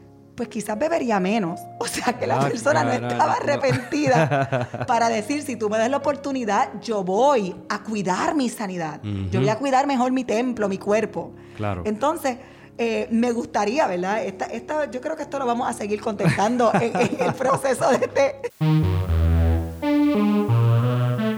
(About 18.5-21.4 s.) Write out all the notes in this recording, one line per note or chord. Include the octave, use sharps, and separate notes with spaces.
D#3
F#2
E2
D4
G#3
A#2
B2
A3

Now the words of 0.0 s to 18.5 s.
pues quizás bebería menos. O sea que la ah, persona no, estaba arrepentida para decir, si tú me das la oportunidad, yo voy a cuidar mi sanidad. Yo voy a cuidar mejor mi templo, mi cuerpo. Claro. Entonces, eh, me gustaría, ¿verdad? Esta, yo creo que esto lo vamos a seguir contestando en, el proceso de este,